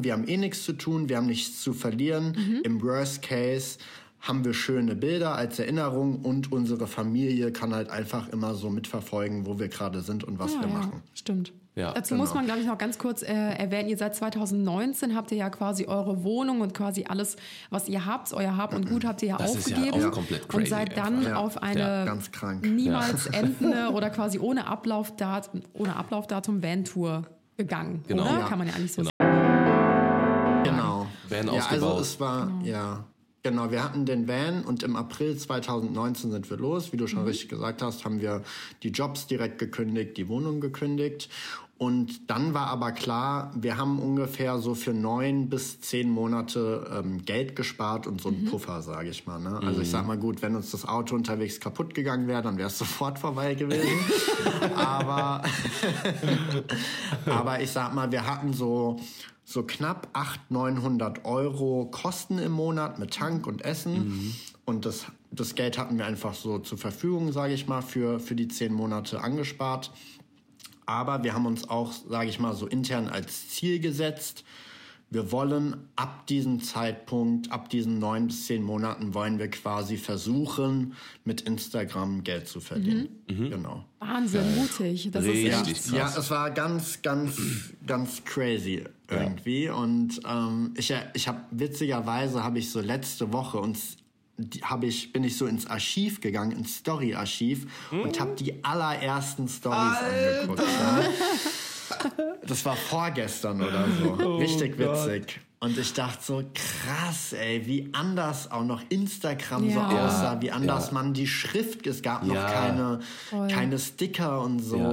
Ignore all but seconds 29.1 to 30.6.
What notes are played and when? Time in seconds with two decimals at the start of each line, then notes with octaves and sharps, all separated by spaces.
29.20 G1 G2 E3 C4
29.44 B3
29.66 A3
29.89 B3
30.18 B3
30.23 A3
30.46 B3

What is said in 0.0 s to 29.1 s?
Wir haben eh nichts zu tun, wir haben nichts zu verlieren. Im Worst Case haben wir schöne Bilder als Erinnerung und unsere Familie kann halt einfach immer so mitverfolgen, wo wir gerade sind und was Ja, wir ja, machen. Stimmt. Ja, Dazu genau. muss man, glaube ich, noch ganz kurz äh, erwähnen, ihr seit 2019 habt ihr ja quasi eure Wohnung und quasi alles, was ihr habt, euer Hab und Gut habt ihr ja Das ist ja aufgegeben auch komplett und crazy seid dann einfach. Ja. auf eine Ja, ganz krank. niemals endende oder quasi ohne Ablaufdatum, ohne Ablaufdatum Van-Tour gegangen. Genau. Oder? Ja. Kann man ja eigentlich so Genau.